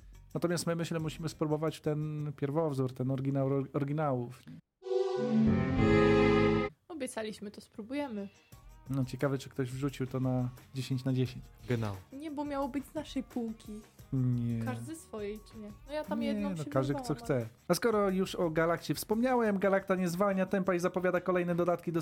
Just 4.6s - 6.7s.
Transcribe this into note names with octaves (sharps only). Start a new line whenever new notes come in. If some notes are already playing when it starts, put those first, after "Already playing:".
F#4 G4 B4
C#3 A3
F#2 C3 C4
G#1 A2 C4 G#4 A5 B5